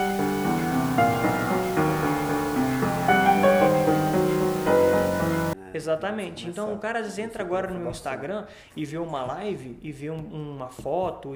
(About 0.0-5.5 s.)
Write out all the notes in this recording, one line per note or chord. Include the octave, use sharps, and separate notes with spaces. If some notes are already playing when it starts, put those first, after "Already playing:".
Already playing: G3 F#5
D2
E2
C3
A#2 F5
B1
F#3
D#2
D2
D2
C3
F2
G3 F#5
G5
G1
C#5
D#3 C5
D#3
F#3
F#3
F#1 B4
F#1
E3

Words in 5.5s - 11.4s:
né? Exatamente. Então o cara entra agora no meu Instagram e vê uma live e vê um, uma foto